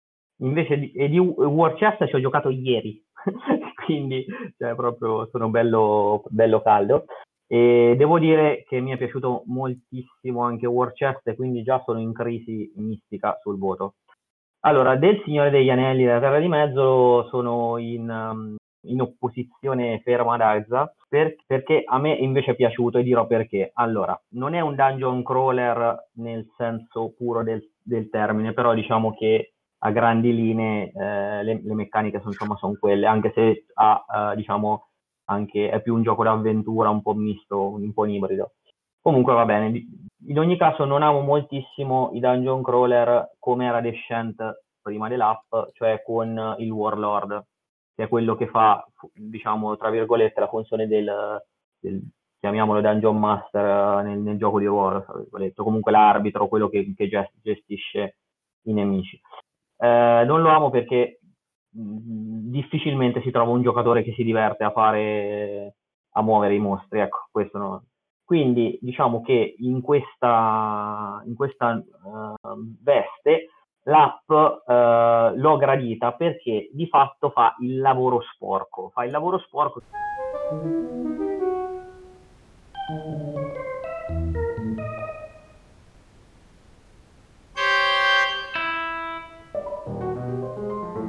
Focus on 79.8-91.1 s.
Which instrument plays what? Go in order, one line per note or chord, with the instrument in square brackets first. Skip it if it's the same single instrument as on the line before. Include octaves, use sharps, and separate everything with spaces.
[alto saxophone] G#5
C5
D5
D#3
E4
B3
D#4
G4
F#4
[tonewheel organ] G5
D#3
D3
C#5
C5
E5
E2
A#4
A2
D#5
D#5
[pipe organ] G4 C5 C#5 G6
[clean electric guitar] E4
[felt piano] D5
B5
D#1
F#4
B2
G4
C5
G#3
C6
F3
A2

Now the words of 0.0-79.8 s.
Invece di, War Chest ci ho giocato ieri, quindi cioè, proprio sono bello, bello caldo. E devo dire che mi è piaciuto moltissimo anche War Chest quindi già sono in crisi mistica sul voto. Allora, del Signore degli Anelli della Terra di Mezzo sono in, um, in opposizione ferma ad Alza per, perché a me invece è piaciuto e dirò perché. Allora, non è un dungeon crawler nel senso puro del, del termine, però diciamo che a grandi linee eh, le, le, meccaniche sono, insomma, sono quelle, anche se ha, eh, diciamo, anche, è più un gioco d'avventura un po' misto, un po' ibrido. Comunque va bene, in ogni caso non amo moltissimo i dungeon crawler come era Descent prima dell'app, cioè con il Warlord, che è quello che fa, diciamo, tra virgolette, la funzione del, del chiamiamolo Dungeon Master nel, nel, gioco di ruolo, o comunque l'arbitro, quello che, che gestisce i nemici. Eh, non lo amo perché mh, difficilmente si trova un giocatore che si diverte a fare a muovere i mostri, ecco, questo no. Quindi diciamo che in questa, in questa uh, veste l'app eh, l'ho gradita perché di fatto fa il lavoro sporco, fa il lavoro sporco